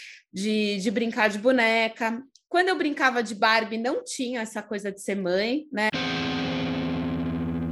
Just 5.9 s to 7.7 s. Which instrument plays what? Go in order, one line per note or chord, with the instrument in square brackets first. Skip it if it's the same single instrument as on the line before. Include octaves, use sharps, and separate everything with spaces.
[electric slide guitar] E2 C4 G#4 C5 F#5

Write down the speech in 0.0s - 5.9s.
de, de brincar de boneca. Quando eu brincava de Barbie, não tinha essa coisa de ser mãe, né?